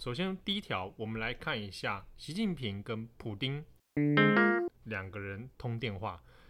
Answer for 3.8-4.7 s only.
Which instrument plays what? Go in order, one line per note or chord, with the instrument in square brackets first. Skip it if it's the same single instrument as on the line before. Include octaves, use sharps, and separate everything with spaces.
[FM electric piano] D3
[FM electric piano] G#3 [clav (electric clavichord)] C4
[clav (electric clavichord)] A#3 [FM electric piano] F4